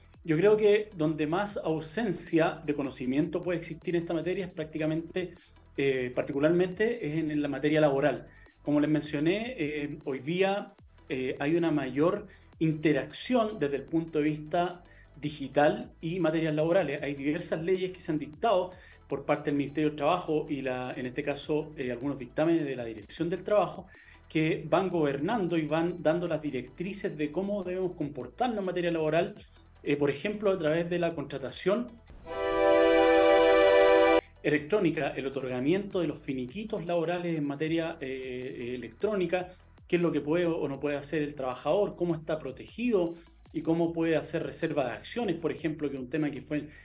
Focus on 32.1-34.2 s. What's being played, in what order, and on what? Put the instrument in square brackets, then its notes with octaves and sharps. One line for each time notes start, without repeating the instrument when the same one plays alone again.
[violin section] E4 G4 B4 D5